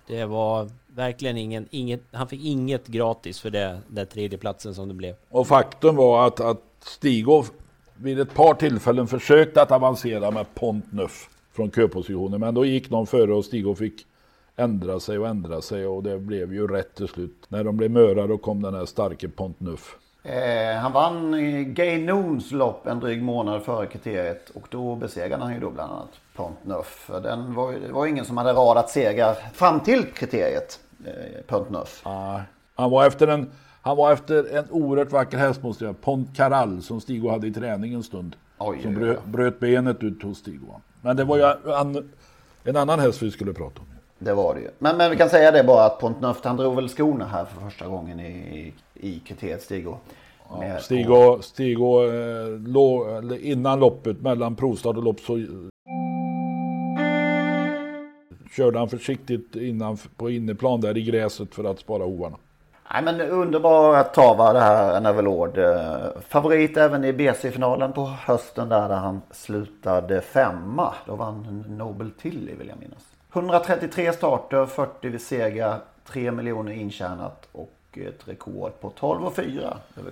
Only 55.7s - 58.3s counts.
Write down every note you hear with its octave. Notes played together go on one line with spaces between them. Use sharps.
F3 B3 G5
D4